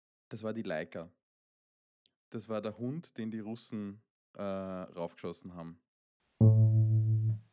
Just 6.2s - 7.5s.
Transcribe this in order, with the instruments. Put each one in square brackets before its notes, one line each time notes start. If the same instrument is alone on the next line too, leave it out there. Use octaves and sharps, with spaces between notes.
[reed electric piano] A2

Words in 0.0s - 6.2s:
Das war die Leica. Das war der Hund, den die Russen äh, raufgeschossen haben.